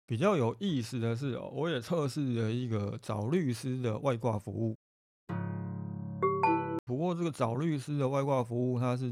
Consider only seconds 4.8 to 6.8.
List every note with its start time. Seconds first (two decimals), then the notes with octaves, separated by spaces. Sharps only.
5.29 G#2 C#3 F3
6.23 G4
6.43 E4 B4 A5